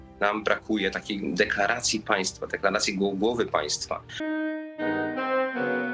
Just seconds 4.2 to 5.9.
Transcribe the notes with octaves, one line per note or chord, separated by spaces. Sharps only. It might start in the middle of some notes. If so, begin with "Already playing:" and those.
Already playing: D#4
G2 D#3 G#3 B3 D#4
C4
C#3 F#3 A#3 B3